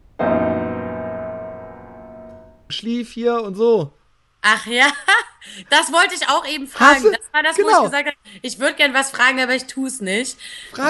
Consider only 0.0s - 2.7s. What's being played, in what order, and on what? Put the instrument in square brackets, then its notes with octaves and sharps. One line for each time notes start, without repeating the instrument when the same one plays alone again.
[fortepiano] A#1 F#2 E3 B3 D#4 C5